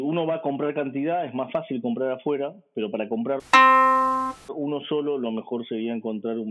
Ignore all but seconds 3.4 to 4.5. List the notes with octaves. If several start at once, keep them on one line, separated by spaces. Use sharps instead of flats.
C4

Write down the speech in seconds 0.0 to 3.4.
uno va a comprar cantidad, es más fácil comprar afuera, pero para comprar